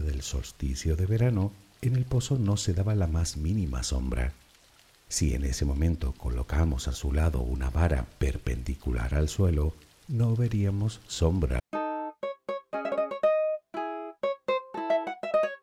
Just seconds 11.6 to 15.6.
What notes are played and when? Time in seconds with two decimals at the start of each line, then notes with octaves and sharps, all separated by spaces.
11.73 D#4 A4
12.23 C#5
12.49 C#5
12.73 C#4 G#4 D#5
12.85 E5
12.92 C#5
12.97 D#5
13.11 C#5
13.23 D#5
13.74 E4 G#4
14.23 C#5
14.48 C5
14.74 E4 A4
14.90 E5
15.07 F#5
15.23 E5
15.34 D#5
15.43 C#5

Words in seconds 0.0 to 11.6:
del solsticio de verano en el pozo no se daba la más mínima sombra. Si en ese momento colocamos a su lado una vara perpendicular al suelo, no veríamos sombra